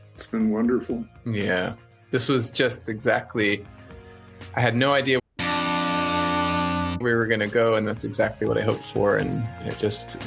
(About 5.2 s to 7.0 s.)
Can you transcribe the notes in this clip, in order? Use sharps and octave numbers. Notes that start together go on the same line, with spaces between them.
F2 D4